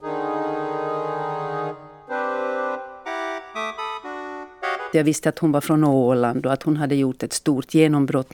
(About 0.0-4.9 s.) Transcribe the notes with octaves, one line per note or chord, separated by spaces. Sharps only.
D3 D#3 D#4 G#4
C4 D4 G4 B4 C5
E4 G4 F#5 A#5 D6
A3 E5 D6 D#6
A4 B5 D#6
D4 F#4
F#4 G4 C#5 D#5 F5 F#5
G#4 B4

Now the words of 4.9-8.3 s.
Jag visste att hon var från Åland och att hon hade gjort ett stort genombrott